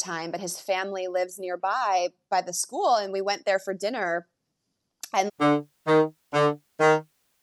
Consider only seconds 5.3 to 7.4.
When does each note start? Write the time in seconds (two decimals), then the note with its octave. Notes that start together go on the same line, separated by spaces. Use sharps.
5.41 D3
5.87 D#3
6.34 D3
6.80 D#3